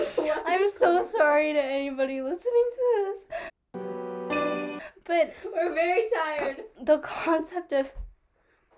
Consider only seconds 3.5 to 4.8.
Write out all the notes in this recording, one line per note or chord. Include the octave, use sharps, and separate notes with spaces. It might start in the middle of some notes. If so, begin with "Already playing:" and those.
F#3 B3 G4
D4 D5 D#7